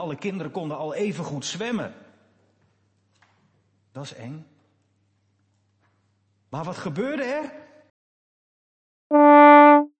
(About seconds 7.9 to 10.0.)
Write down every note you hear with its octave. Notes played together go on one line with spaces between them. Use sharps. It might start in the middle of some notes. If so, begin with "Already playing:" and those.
D4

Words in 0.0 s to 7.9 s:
alle kinderen konden al even goed zwemmen. Dat is eng. Maar wat gebeurde er?